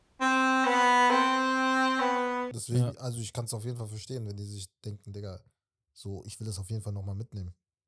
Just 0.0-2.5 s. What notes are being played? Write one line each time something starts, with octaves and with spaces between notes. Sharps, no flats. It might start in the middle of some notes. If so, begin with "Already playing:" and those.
C4
B3
C4
B3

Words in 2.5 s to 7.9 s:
Deswegen, Ja. also ich kann es auf jeden Fall verstehen, wenn die sich denken, Digga, so, ich will das auf jeden Fall nochmal mitnehmen.